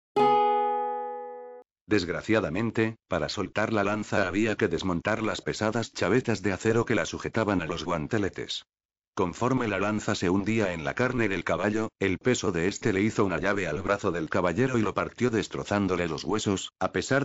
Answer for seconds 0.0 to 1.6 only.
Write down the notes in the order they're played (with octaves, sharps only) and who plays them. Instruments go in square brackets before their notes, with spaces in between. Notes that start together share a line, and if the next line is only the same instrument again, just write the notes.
[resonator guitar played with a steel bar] B3 G#4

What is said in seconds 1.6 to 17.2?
Desgraciadamente, para soltar la lanza había que desmontar las pesadas chavetas de acero que la sujetaban a los guanteletes. Conforme la lanza se hundía en la carne del caballo, el peso de este le hizo una llave al brazo del caballero y lo partió destrozándole los huesos, a pesar